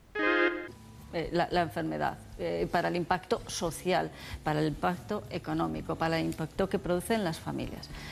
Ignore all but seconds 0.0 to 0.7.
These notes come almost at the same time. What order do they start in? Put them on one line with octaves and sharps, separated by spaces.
G#4 D#4 C5 F4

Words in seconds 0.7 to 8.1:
eh, la, enfermedad, eh, para el impacto social, para el impacto económico, para el impacto que producen las familias.